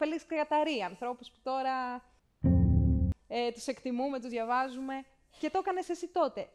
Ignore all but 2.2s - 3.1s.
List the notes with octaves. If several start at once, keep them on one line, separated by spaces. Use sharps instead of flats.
D1 F2 C4